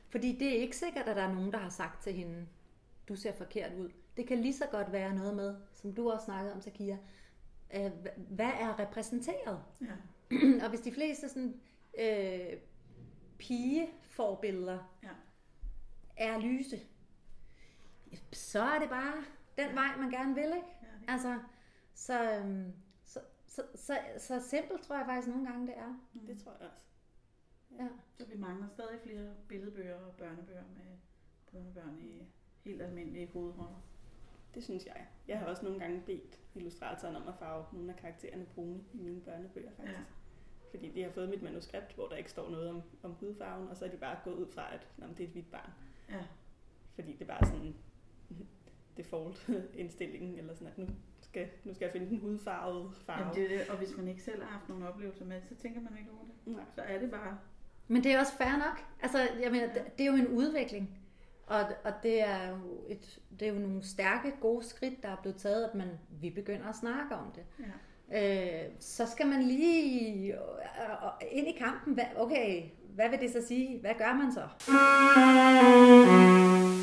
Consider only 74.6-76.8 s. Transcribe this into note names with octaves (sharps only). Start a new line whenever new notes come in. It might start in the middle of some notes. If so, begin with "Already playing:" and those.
C#4
C4
B3
F#3